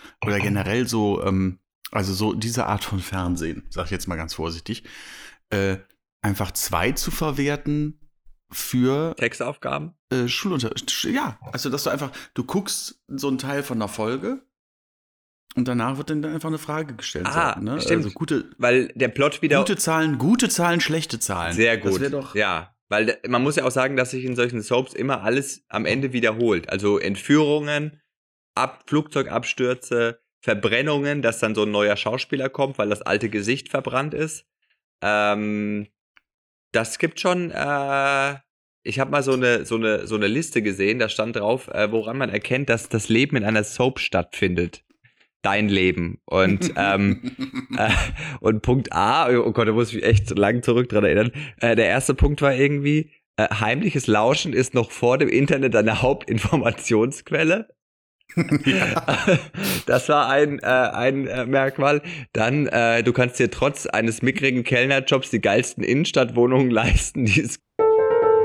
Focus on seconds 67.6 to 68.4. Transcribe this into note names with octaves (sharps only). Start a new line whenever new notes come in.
A4
C5
A#4
A4